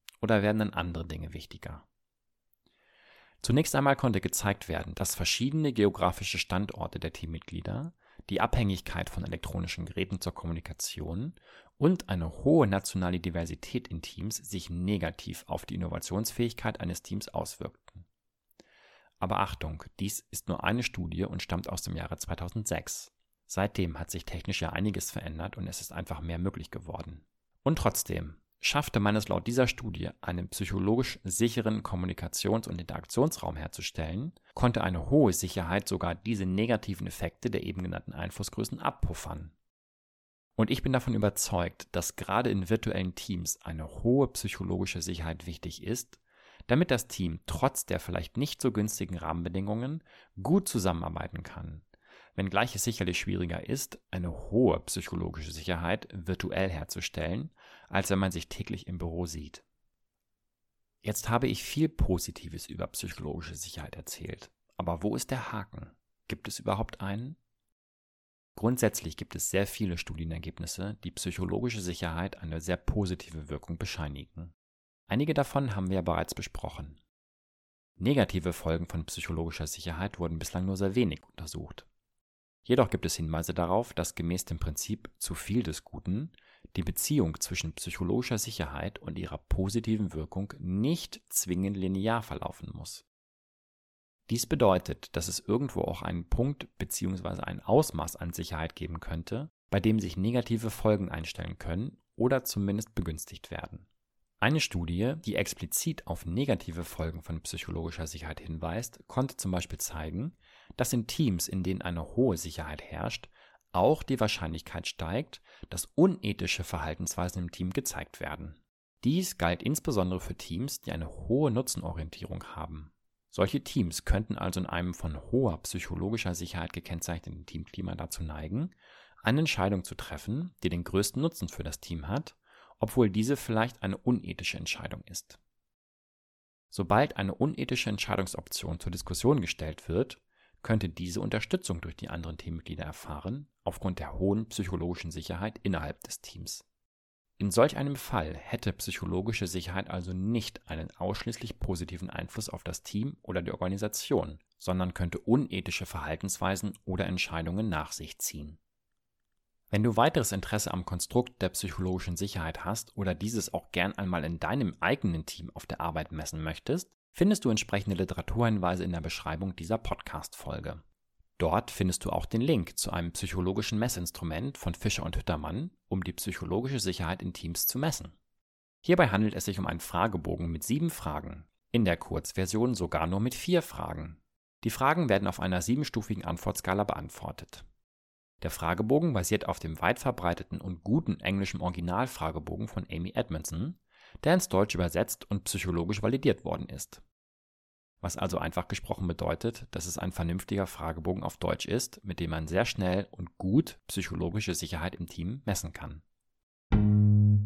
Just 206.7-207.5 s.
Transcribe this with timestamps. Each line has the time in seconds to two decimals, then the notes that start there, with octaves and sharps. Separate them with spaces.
206.72 G#2